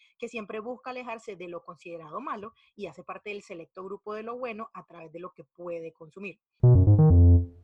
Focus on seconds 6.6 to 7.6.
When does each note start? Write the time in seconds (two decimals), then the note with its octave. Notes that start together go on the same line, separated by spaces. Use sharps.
6.63 B2
6.75 F#2
6.87 G#2
6.98 D#3
7.10 F2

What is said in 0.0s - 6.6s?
que siempre busca alejarse de lo considerado malo y hace parte del selecto grupo de lo bueno a través de lo que puede consumir.